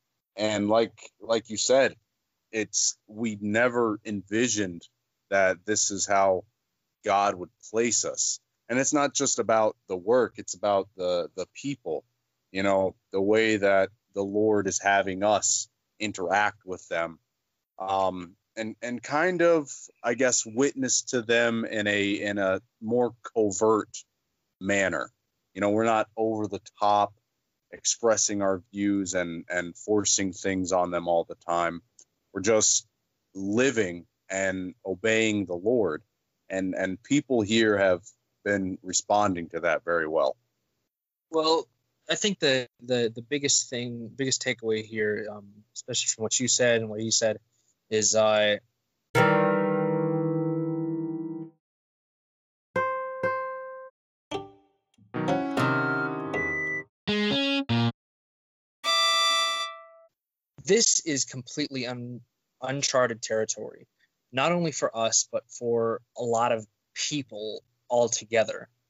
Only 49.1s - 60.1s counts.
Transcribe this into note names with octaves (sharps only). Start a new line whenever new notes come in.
D#3 E3 G3
C5
C5
D4 G4
B2 D#3 F#3
F3 F#3 C#4 E4 F#5
A#1 C3 D#3 F6
E2 B6
G#3
C#4
A#2
E5 D6